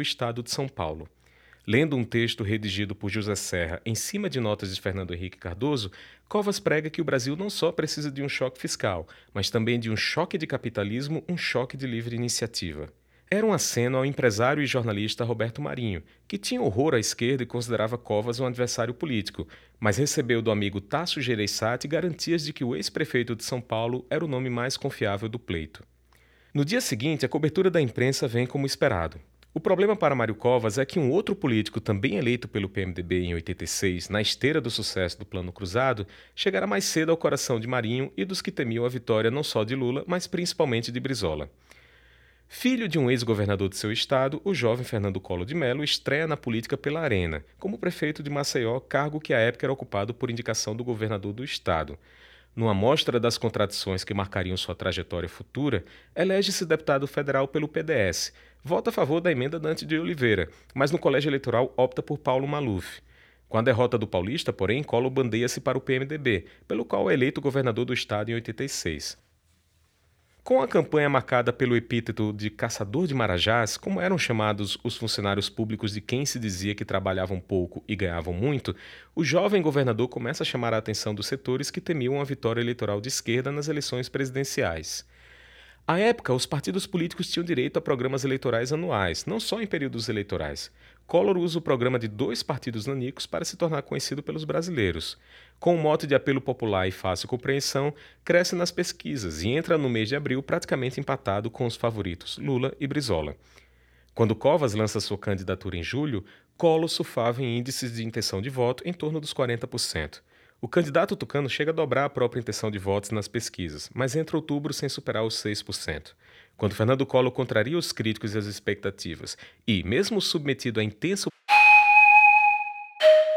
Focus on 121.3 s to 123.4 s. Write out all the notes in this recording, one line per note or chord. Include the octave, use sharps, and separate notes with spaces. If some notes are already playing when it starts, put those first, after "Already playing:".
G#5
D#5